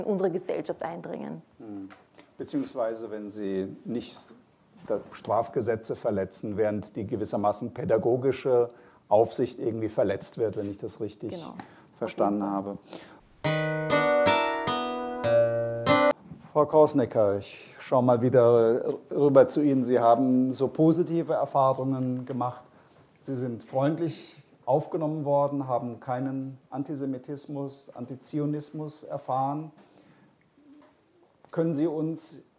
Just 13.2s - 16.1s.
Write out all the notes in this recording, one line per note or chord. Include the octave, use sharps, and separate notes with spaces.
D#3 B4
B3 D4 F#4
E4 A#4 A5
B3
A#2
C4 D4 B4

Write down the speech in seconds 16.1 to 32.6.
Frau Krausnecker, ich schaue mal wieder rüber zu Ihnen. Sie haben so positive Erfahrungen gemacht. Sie sind freundlich aufgenommen worden, haben keinen Antisemitismus, Antizionismus erfahren. Können Sie uns